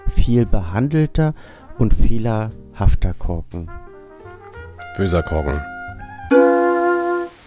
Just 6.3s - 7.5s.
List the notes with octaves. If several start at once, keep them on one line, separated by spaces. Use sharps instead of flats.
C#4 F4 B4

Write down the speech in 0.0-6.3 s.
viel behandelter und fehlerhafter Korken. Böser Korken.